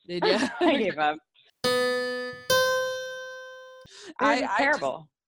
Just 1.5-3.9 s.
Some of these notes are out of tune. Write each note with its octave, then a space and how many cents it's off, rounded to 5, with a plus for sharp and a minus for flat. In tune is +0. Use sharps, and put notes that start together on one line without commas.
B3 +15
C5 -25